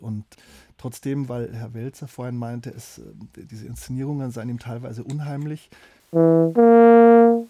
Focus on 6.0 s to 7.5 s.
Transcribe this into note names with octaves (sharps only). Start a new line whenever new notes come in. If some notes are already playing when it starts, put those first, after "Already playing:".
E3
A#3